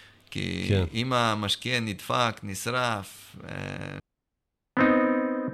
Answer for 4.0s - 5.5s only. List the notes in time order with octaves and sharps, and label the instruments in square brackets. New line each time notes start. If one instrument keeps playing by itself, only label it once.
[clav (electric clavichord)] B3 C4 D#4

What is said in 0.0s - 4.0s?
כי כן. אם המשקיע נדפק, נשרף, אה,